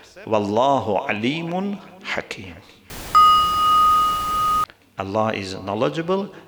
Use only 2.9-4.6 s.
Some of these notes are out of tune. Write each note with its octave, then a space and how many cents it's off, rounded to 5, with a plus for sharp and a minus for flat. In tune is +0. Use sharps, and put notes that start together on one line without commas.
D#6 +0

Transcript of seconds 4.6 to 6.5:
Allah is knowledgeable